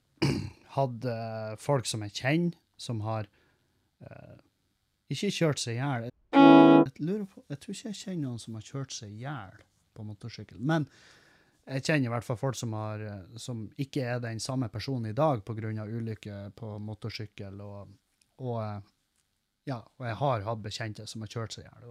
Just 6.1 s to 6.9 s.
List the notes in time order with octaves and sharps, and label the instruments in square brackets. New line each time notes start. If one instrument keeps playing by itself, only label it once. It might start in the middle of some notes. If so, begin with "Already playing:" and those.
[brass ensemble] D#3 G#3 B3 E4 [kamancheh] C#4